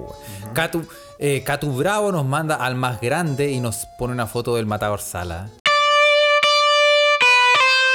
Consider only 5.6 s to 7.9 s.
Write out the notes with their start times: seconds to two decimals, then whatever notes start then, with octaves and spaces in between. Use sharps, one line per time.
5.67 D5
6.44 D5
7.22 B4
7.55 D5
7.60 C5